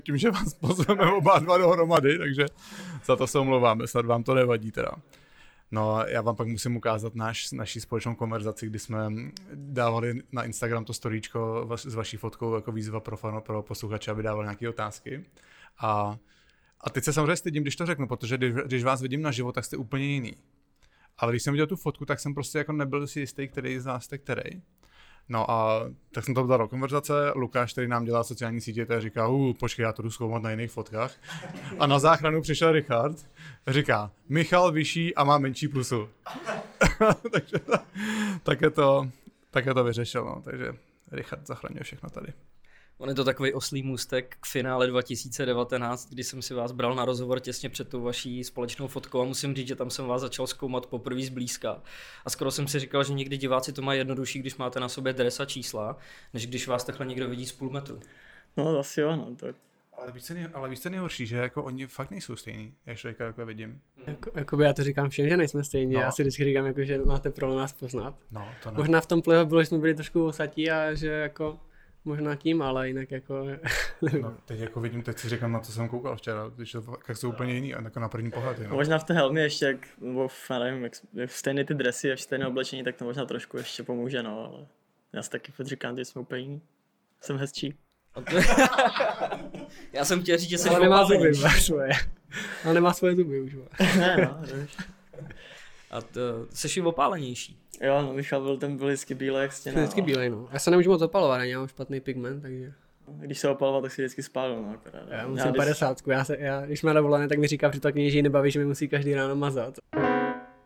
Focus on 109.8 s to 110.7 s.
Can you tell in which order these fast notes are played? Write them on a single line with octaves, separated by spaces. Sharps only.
D#4 C#3 C4 B3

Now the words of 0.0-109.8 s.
tím, že vás pozveme oba dva dohromady, takže za to se omlouváme, snad vám to nevadí teda. No já vám pak musím ukázat náš, naší společnou konverzaci, kdy jsme dávali na Instagram to storíčko s vaší fotkou jako výzva pro, fan, pro posluchače, aby dávali nějaké otázky. A, a teď se samozřejmě stydím, když to řeknu, protože když, když vás vidím na život, tak jste úplně jiný. Ale když jsem viděl tu fotku, tak jsem prostě jako nebyl si jistý, který z vás jste který. No a tak jsem to dal do konverzace, Lukáš, který nám dělá sociální sítě, tak říká, uh, počkej, já to jdu zkoumat na jiných fotkách. A na záchranu přišel Richard, říká, Michal vyšší a má menší pusu. takže tak je to, tak je to vyřešil, no. takže Richard zachraňuje všechno tady. On je to takový oslý můstek k finále 2019, kdy jsem si vás bral na rozhovor těsně před tou vaší společnou fotkou a musím říct, že tam jsem vás začal zkoumat poprvé zblízka. A skoro jsem si říkal, že někdy diváci to mají jednodušší, když máte na sobě dres a čísla, než když vás takhle někdo vidí z půl metru. No asi jo, no. To... Ale víš, co nej, ale víš, co nejhorší, že jako oni fakt nejsou stejní, jak člověka jako vidím. Jako, jakoby já to říkám všem, že nejsme stejní, no. já si vždycky říkám, jako, že máte problém nás poznat. No, to ne. Možná v tom pleho bylo, že jsme byli trošku osatí a že jako možná tím, ale jinak jako... no, teď jako vidím, teď si říkám, na co jsem koukal včera, když to jak jsou úplně jiný, jako na první pohled. No. Možná v té helmě ještě, jak, nebo v, nevím, jak, jak stejné ty dresy a stejné oblečení, tak to možná trošku ještě pomůže, no, ale já si taky říkám, že jsme úplně jiný. Jsem hezčí. já jsem chtěl říct, že jsi ale nemá zuby, svoje. Ale nemá svoje zuby už. ne, no, a to, jsi opálenější. Jo, no Michal byl, ten byl vždycky bílý jak stěna. Vždycky no. bílej, no. Já se nemůžu moc opalovat, já mám špatný pigment, takže... Když se opaloval, tak si vždycky spálil, no akorát. Já musím já, 50. Já, se, já, když má dovolené, tak mi říká při tak že ji nebaví, že mi musí každý ráno mazat.